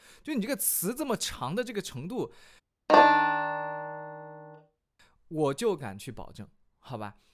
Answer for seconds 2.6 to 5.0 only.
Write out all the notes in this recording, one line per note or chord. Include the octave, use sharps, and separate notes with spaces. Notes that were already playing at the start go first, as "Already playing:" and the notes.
D#3 D4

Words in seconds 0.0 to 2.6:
就你这个词这么长的这个程度，